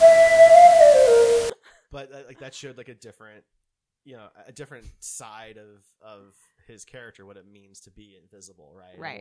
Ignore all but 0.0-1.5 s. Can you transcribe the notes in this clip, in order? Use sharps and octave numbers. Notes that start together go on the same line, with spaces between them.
E5
F5
E5
D5
C5
A#4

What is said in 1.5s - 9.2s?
but uh, like that showed like a different you know a different side of of his character what it means to be invisible right Right.